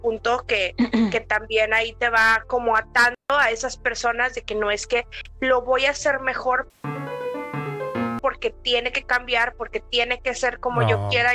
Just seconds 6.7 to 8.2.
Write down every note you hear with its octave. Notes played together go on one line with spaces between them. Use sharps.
D3
C#4
B4
B4
D4
D3
G#4
C5
A#2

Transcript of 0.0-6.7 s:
punto que, que también ahí te va como atando a esas personas de que no es que lo voy a hacer mejor